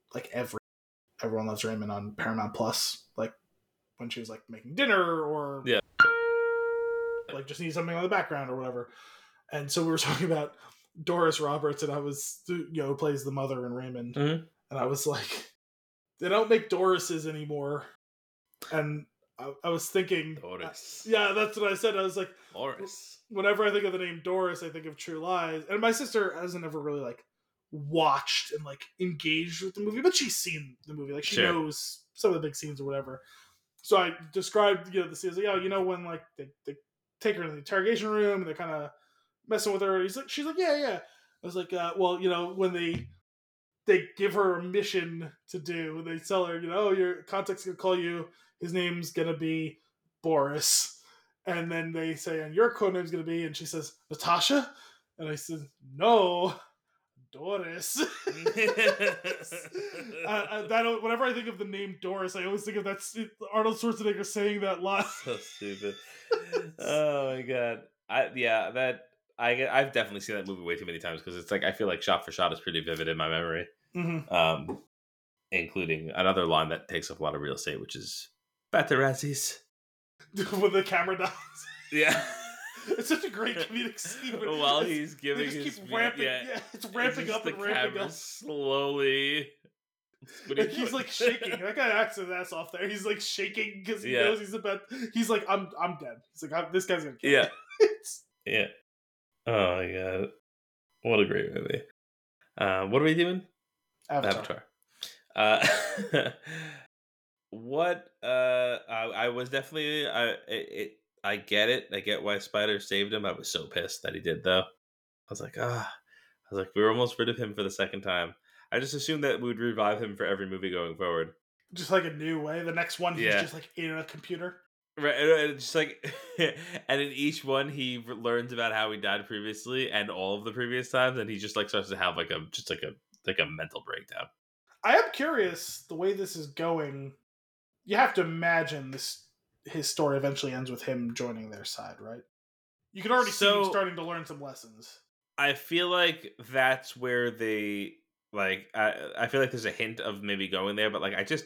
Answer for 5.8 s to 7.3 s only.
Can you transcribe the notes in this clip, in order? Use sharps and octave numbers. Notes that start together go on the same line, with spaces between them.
A#4 F6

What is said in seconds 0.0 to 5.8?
like every Everyone Loves Raymond on Paramount Plus, like when she was like making dinner or Yeah.